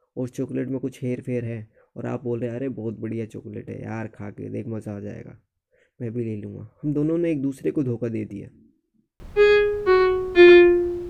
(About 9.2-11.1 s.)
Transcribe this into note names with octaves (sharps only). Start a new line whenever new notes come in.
G#4
F#4
F4